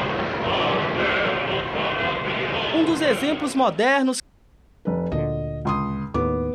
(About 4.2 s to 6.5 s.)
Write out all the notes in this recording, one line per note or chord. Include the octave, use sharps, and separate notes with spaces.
F1 B4
D2 A#2 D3 D#5
C#2 C6 D#6
D#2 A2 B3 D6